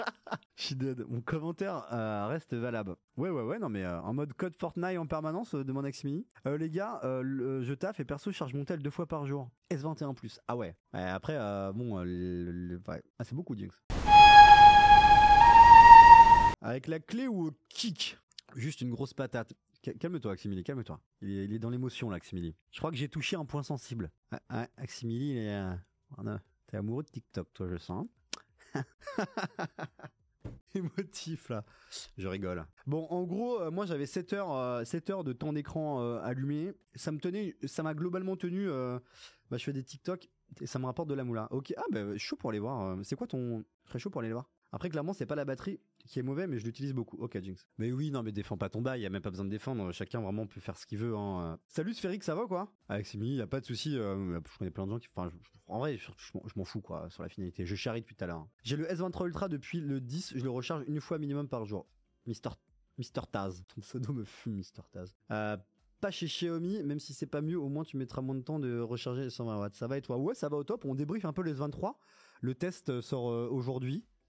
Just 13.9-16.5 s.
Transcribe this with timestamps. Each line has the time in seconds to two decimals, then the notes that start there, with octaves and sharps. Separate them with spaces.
14.09 G#5
14.53 G#5
15.41 A#5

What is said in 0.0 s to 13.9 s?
Je suis dead. Mon commentaire euh, reste valable. Ouais, ouais, ouais, non, mais euh, en mode code Fortnite en permanence, euh, demande Aximili. Euh, les gars, je taffe et perso, je charge mon tel deux fois par jour. S21 plus. Ah ouais. Après, bon. Ah, c'est beaucoup, Jinx.